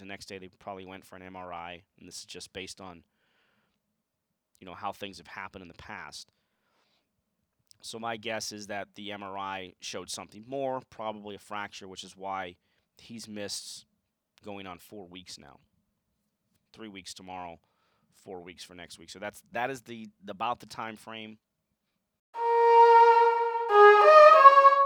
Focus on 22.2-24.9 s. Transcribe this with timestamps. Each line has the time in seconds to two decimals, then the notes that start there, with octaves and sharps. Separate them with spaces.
22.40 A#4
23.71 G#4
24.04 D#5
24.37 C#5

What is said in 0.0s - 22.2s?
The next day, they probably went for an MRI, and this is just based on, you know, how things have happened in the past. So my guess is that the MRI showed something more, probably a fracture, which is why he's missed going on four weeks now. Three weeks tomorrow, four weeks for next week. So that's that is the about the time frame